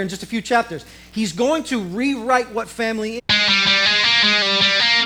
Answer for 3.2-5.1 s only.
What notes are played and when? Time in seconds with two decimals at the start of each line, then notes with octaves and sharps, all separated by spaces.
3.30 G#3
3.49 G3
3.67 G3
3.86 G#3
4.04 A#3
4.24 G#3
4.42 G3
4.61 G3
4.80 A#3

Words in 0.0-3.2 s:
in just a few chapters. He's going to rewrite what family